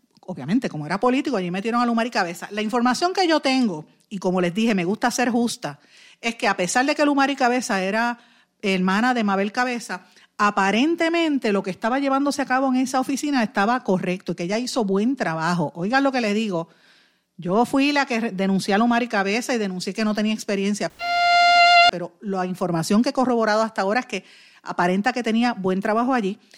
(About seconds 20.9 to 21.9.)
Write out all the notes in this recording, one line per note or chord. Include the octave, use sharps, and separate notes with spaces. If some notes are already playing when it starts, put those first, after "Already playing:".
F5